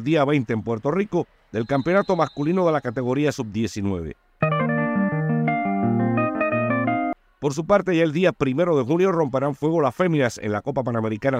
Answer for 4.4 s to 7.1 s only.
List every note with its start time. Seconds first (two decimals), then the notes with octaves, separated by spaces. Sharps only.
4.42 D#3 D#5
4.52 D5
4.60 A#3 C5
4.69 D5
4.78 D4
4.95 G3
5.12 D#3
5.29 A#3
5.47 D4 F5
5.65 G3
5.83 A#2
6.00 C4
6.17 D#4 D#5
6.35 A3
6.41 D#5
6.52 A#2 D#5
6.70 C4 D5
6.87 D#4 F5